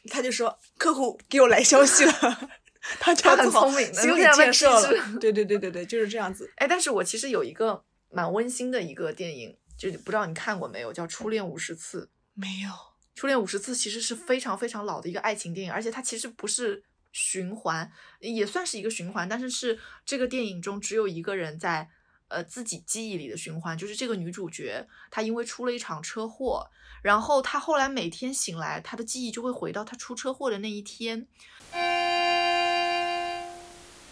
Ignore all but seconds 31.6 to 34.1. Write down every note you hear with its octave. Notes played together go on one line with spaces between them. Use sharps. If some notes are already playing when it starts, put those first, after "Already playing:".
F4 G5